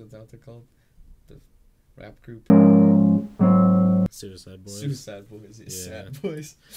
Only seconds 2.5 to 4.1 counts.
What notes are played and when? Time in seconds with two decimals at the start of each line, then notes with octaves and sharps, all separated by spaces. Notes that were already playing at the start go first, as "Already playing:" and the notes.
Already playing: G#2 F3 G#3 C#4 A#4
3.39 G#2 F#3 C4